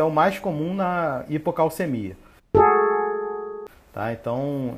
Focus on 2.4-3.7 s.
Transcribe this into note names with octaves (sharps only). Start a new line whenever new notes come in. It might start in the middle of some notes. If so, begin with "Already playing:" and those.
F#4 G#4 A4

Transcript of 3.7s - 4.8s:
Tá? Então